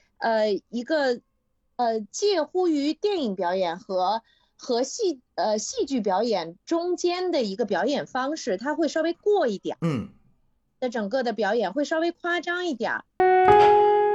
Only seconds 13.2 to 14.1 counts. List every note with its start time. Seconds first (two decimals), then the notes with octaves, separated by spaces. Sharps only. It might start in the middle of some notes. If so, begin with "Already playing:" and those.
Already playing: F#4
13.48 G#4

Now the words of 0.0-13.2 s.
呃一个呃介乎于电影表演和和戏呃戏剧表演中间的一个表演方式，它会稍微过一点。嗯的整个的表演会稍微夸张一点儿，